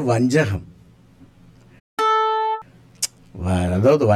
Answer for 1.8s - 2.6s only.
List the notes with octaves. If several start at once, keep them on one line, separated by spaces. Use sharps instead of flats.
A4